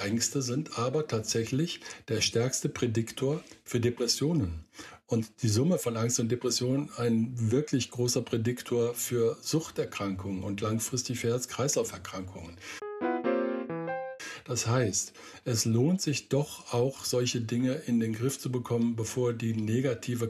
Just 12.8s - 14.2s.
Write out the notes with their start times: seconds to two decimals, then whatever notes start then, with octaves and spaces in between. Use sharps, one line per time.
12.82 G#4
13.01 B3 E4 F4 B4 F#5
13.24 A#3 C4 F4 G4 C5 C#5
13.69 E3
13.87 C5 G5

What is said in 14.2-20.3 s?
Das heißt, es lohnt sich doch auch, solche Dinge in den Griff zu bekommen, bevor die negative